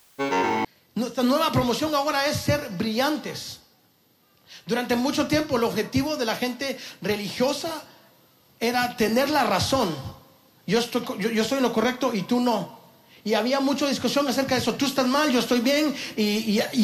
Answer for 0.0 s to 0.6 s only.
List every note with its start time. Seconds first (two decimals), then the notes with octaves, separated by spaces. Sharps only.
0.19 C#3
0.31 F#2
0.43 A2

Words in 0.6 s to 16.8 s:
Nuestra nueva promoción ahora es ser brillantes. Durante mucho tiempo el objetivo de la gente religiosa era tener la razón. Yo estoy, yo, en lo correcto y tú no. Y había mucha discusión acerca de eso. Tú estás mal, yo estoy bien y,